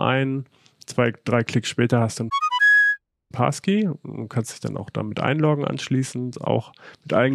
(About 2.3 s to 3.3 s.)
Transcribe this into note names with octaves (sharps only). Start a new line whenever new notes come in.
C#6
D#6
B5
G#6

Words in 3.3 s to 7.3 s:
Passkey und kannst dich dann auch damit einloggen anschließend, auch mit allen